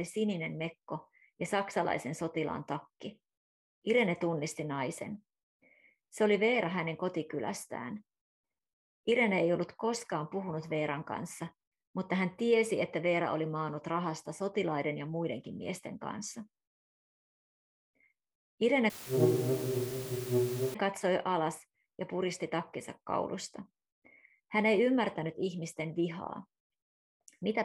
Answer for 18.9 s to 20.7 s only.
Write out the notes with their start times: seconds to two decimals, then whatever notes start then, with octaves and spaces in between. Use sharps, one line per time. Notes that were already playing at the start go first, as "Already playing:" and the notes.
19.09 C3
19.16 B2 D#3
19.43 C3
19.71 B2
19.90 C3
20.09 B2
20.29 B2
20.57 C3